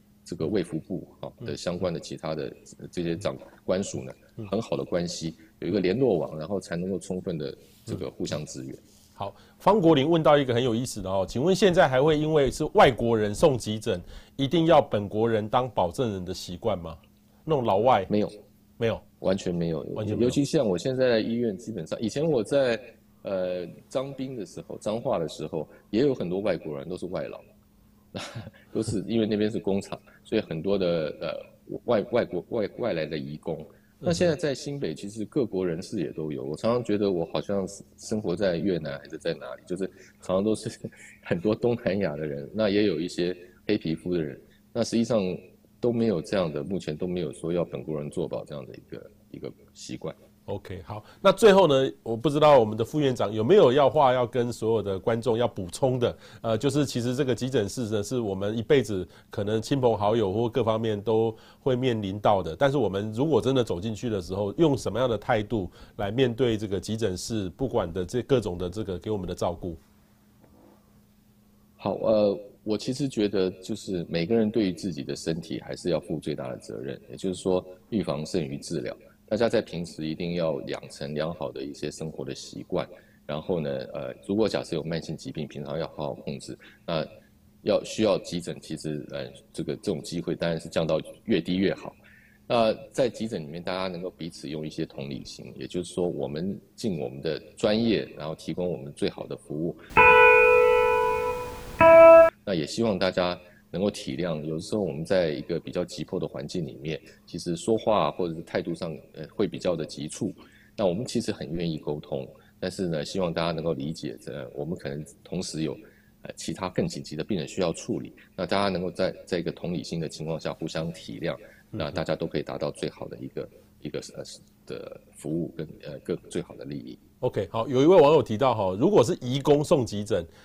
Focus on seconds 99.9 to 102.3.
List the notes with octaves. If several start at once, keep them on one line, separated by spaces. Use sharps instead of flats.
A4 B4
E4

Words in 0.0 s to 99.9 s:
这个卫福部啊的相关的其他的这些长官署呢，很好的关系。有一个联络网，然后才能够充分的这个互相支援。好，方国林问到一个很有意思的哦，请问现在还会因为是外国人送急诊，一定要本国人当保证人的习惯吗？那种老外没有，没有，完全没有，完全没有。尤其像我现在在医院，基本上以前我在呃彰兵的时候，彰化的时候，也有很多外国人，都是外劳，都是因为那边是工厂，所以很多的呃外外国外外来的移工。那现在在新北，其实各国人士也都有。我常常觉得我好像生活在越南还是在哪里，就是常常都是很多东南亚的人，那也有一些黑皮肤的人。那实际上都没有这样的，目前都没有说要本国人做保这样的一个一个习惯。OK，好，那最后呢，我不知道我们的副院长有没有要话要跟所有的观众要补充的，呃，就是其实这个急诊室呢，是我们一辈子可能亲朋好友或各方面都会面临到的，但是我们如果真的走进去的时候，用什么样的态度来面对这个急诊室，不管的这各种的这个给我们的照顾？好，呃，我其实觉得就是每个人对于自己的身体还是要负最大的责任，也就是说，预防胜于治疗。大家在平时一定要养成良好的一些生活的习惯，然后呢，呃，如果假设有慢性疾病，平常要好好控制。那要需要急诊，其实呃，这个这种机会当然是降到越低越好。那在急诊里面，大家能够彼此用一些同理心，也就是说，我们尽我们的专业，然后提供我们最好的服务。